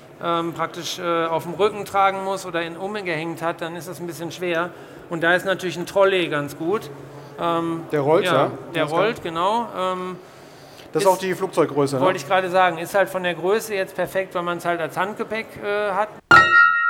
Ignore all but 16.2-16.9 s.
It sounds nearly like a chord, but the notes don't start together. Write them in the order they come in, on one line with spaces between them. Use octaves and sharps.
F6 E6 A#6